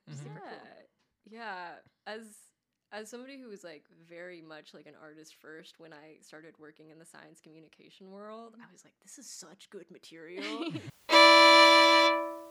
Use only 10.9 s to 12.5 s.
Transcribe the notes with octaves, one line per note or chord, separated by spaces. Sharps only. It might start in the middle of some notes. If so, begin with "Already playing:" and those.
E4 D5